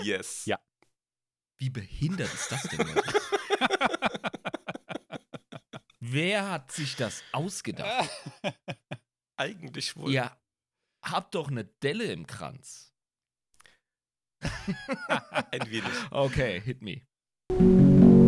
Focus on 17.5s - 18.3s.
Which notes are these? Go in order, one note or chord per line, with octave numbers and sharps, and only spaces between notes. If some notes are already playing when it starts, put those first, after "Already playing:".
Already playing: F#4
F#3 A#3
C#3
F#3 A#3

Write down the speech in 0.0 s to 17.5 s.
Yes. Ja. Wie behindert ist das denn? Wer hat sich das ausgedacht? Eigentlich wohl. Ihr habt doch eine Delle im Kranz. Ein wenig. Okay, hit me.